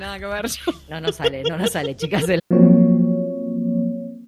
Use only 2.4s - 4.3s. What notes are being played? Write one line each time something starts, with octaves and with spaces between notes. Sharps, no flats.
F3 F#3 A#3 C4 C#5